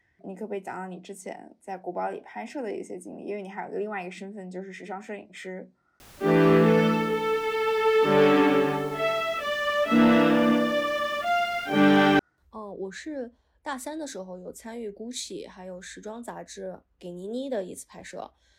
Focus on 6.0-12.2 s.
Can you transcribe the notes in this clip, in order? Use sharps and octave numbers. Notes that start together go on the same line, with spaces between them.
E3 A3 D4 G4
A4
A4
D3 G3 C#4
E5
D5
E3 A#3 D4 E5
D5
F5
D3 G3 D4 G5